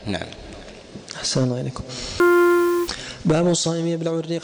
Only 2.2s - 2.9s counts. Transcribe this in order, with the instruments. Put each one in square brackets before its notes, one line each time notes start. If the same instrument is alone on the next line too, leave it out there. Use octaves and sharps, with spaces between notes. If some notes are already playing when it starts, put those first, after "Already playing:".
Already playing: [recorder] F4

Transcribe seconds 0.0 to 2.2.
نعم. أحسن الله إليكم.